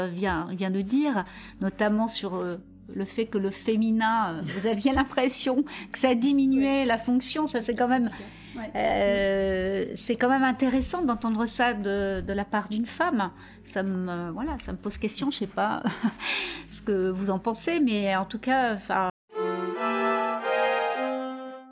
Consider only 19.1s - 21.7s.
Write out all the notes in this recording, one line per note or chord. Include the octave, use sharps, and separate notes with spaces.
F#3 F4 A4
A#3 G4 B4 E5 G#5 A5
A#4 C5 D#5 F5 G5 G#5
C4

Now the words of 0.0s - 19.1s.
vient, vient de dire, notamment sur euh, le fait que le féminin, vous aviez l'impression que ça diminuait la fonction, ça c'est quand même euh, c'est quand même intéressant d'entendre ça de, de, la part d'une femme. Ça me, voilà, ça me pose question. Je sais pas ce que vous en pensez, mais en tout cas,